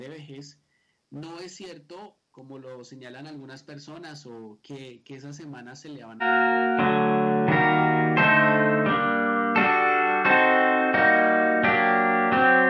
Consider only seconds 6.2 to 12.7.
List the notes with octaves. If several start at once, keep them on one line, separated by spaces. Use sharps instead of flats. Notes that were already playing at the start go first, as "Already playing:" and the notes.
Already playing: A#3 F#4 A#4
D3 F#3 A3
D#3 G3 A#3 F#4 A#4
D3 A3 D#4 A4 C5
G3 A#3 D4
G3 D4 F#4 A4
C4 D#4 F#4 A4 C5
G3 A#3 D#4 F#4
F#3 A#3 D4 G4
F#3 C4 G4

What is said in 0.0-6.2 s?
de vejez. No es cierto, como lo señalan algunas personas, o que, esas semanas se le van